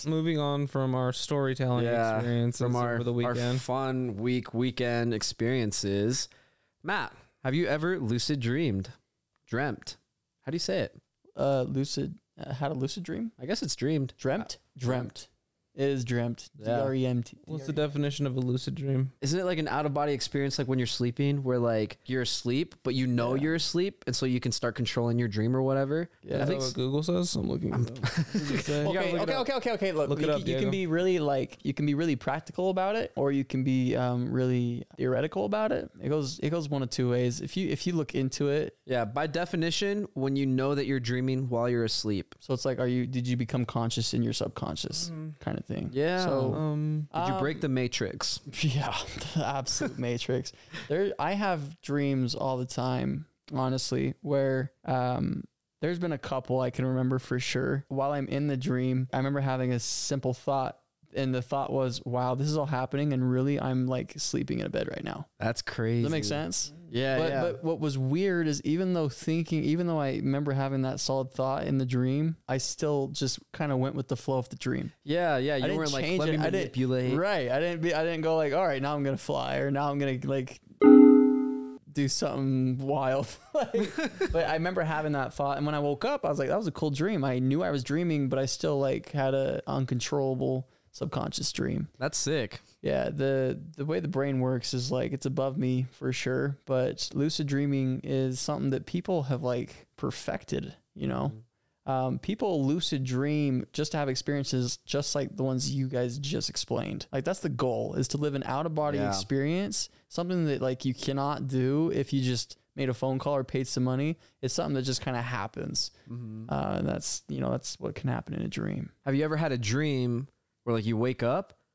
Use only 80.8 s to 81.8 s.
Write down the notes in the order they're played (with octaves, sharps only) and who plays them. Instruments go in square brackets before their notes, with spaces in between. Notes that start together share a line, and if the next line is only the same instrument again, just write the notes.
[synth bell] C4 D4 G#4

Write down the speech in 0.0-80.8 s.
Moving on from our storytelling Yeah, experiences from our, over the our weekend. fun week weekend experiences. Matt, have you ever lucid dreamed? Dreamt. How do you say it? Uh, lucid. Uh, had a lucid dream. I guess it's dreamed. Dreamt. Dreamt. It is dreamt. D Yeah. R E M T. What's the definition of a lucid dream? Isn't it like an out of body experience like when you're sleeping where like you're asleep but you know Yeah. you're asleep and so you can start controlling your dream or whatever? Yeah. I think what Google says? I'm looking. it up. What does it say? Okay, look okay, up. okay, okay, okay. Look, Look it you, up, can- you Diego. can be really like you can be really practical about it, or you can be um, really theoretical about it. It goes it goes one of two ways. If you if you look into it, yeah, by definition, when you know that you're dreaming while you're asleep. so it's like, are you did you become conscious in your subconscious kind of thing? Yeah. So Um, Did you Um, break the matrix? Yeah, the absolute matrix. There, I have dreams all the time, honestly, where um, there's been a couple I can remember for sure. While I'm in the dream, I remember having a simple thought, and the thought was, "Wow, this is all happening, and really, I'm like sleeping in a bed right now." That's crazy. Does that make sense? Yeah, but, yeah. but what was weird is even though thinking, even though I remember having that solid thought in the dream, I still just kind of went with the flow of the dream. yeah, yeah. I You weren't like, let me it. I manipulate. didn't, right. I didn't be, I didn't go like, all right, now I'm going to fly or now I'm going to like